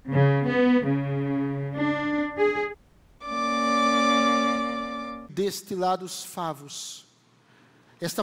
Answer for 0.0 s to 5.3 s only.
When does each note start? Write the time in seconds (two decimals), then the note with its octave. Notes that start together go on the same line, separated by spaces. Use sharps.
0.10 C#3
0.45 B3
0.83 C#3
1.73 D4
2.38 G#4
3.25 A#3 C#4 D5 D6